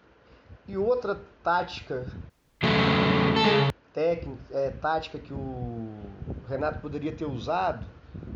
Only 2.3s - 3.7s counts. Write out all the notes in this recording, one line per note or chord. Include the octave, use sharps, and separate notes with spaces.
E2 C#3 F#3 A3
A4
C#3 G#3 G#4